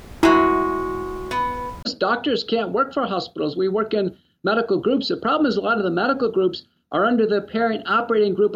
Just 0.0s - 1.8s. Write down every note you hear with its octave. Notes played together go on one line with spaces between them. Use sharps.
G#3 E4 F#4
B3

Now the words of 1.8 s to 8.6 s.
doctors can't work for hospitals. We work in medical groups. The problem is a lot of the medical groups are under the parent operating group